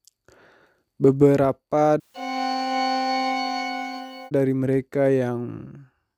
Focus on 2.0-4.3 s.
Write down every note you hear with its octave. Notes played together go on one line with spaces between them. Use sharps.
C4 F#5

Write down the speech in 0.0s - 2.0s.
beberapa